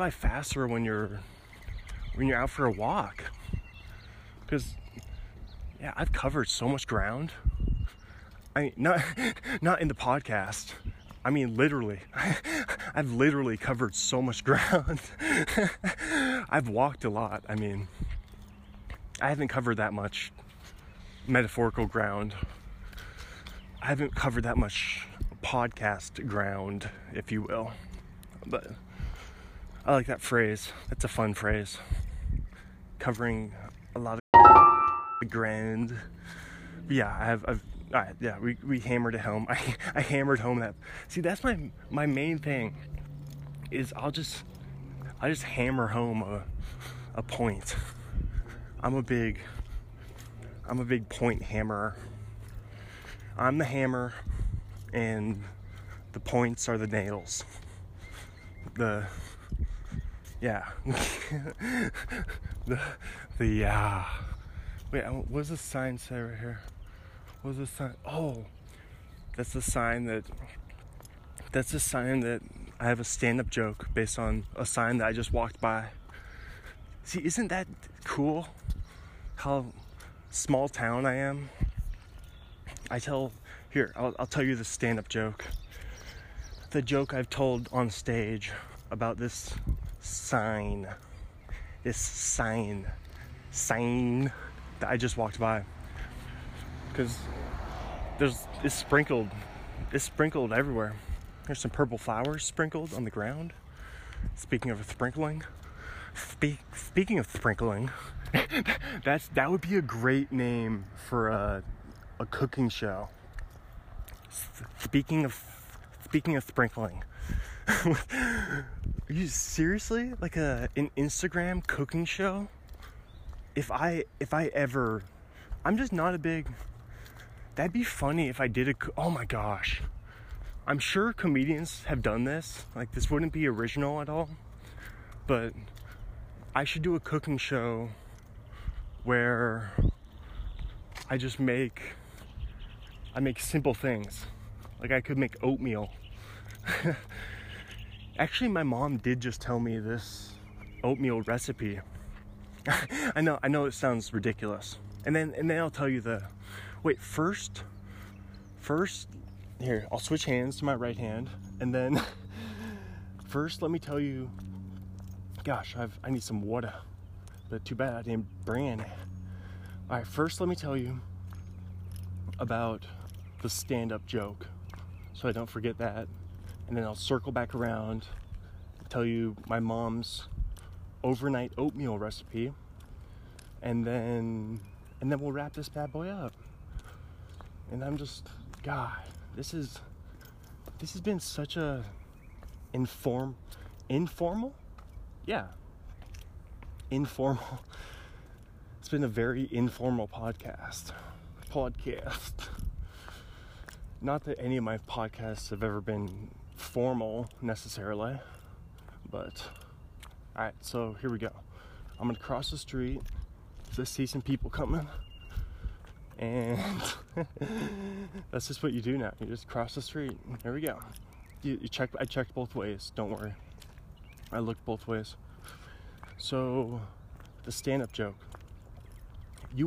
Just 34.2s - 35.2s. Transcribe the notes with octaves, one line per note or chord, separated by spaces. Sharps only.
A#5
G#5
E6
A5
D6